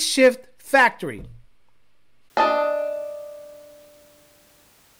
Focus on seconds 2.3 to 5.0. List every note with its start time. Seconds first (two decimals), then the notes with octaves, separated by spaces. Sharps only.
2.37 D4 D#5 A5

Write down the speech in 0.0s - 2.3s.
shift factory,